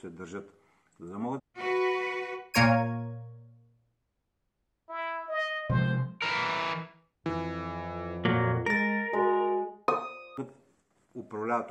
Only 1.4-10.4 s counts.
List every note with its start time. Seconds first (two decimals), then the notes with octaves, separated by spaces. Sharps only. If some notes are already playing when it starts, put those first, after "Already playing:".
1.58 F#4 B4
2.54 A#2 A#3 A#4 C#5 G#6 D#7
4.89 E4
5.28 D#5
5.69 C3 F3 G#3 C5
6.22 E3 A#4
7.26 F2 E3
8.25 A#2 F#3 A#3
8.66 G#3 A#4 A6 A#6
9.13 G#3 F#4
9.88 D#6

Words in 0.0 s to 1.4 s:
се държат. За да могат